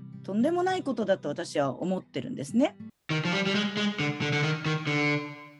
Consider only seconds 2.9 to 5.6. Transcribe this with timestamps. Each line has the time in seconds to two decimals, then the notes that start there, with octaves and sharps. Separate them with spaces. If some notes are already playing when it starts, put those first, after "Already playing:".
3.10 D#3
3.25 F3
3.33 G3
3.46 G3
3.55 G#3
3.77 G#3
3.99 D3
4.21 D3
4.33 D3
4.43 D#3
4.66 D#3
4.87 D3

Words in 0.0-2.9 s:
とんでもないことだと私は思ってるんですね。